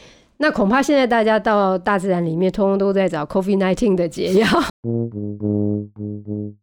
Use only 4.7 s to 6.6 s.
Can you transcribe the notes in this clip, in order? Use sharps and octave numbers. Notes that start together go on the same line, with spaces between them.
A#2
G#2
G#2
G#2
G#2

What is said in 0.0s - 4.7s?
那恐怕现在大家到大自然里面，通通都在找 COVID-19 的解药。